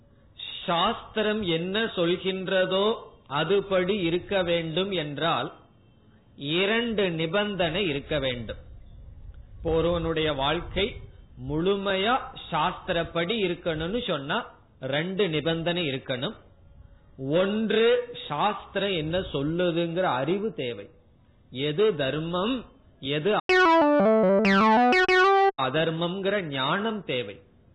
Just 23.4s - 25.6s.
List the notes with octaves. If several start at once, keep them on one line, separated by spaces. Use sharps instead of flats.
F#4
E4
D4
G3
A3
F#3
G3
A3
G3
A3
B3
F#4
F#4
G4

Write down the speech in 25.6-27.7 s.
அதர்மம்ங்கிற ஞானம் தேவை.